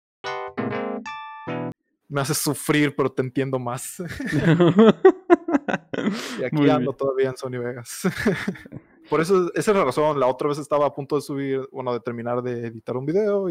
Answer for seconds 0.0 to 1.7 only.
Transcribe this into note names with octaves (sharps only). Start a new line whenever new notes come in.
G4 B4 D#5 F#5 A5 C6
A2 C3 G#3 A#3 B3
G#3 A#3 C4
A5 D6 A6
B2 E3 B3 D4 E4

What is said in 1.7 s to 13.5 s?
me hace sufrir, pero te entiendo más. y aquí ando todavía en Sony Vegas. Por eso, esa es la razón. La otra vez estaba a punto de subir, bueno, de terminar de editar un video